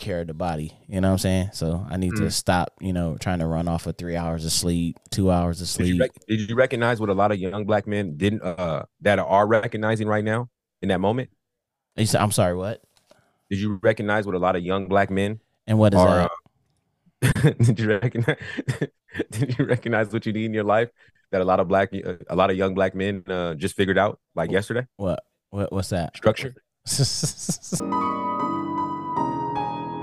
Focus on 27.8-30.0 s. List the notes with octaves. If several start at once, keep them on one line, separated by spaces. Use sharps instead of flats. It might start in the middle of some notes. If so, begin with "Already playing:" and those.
Already playing: G#2 E3 G3 A#3 C#4 D#6
B5
C#6
G1 G2 E3 B5
B5
E1 E2 C#3 G#3 A#5
G#5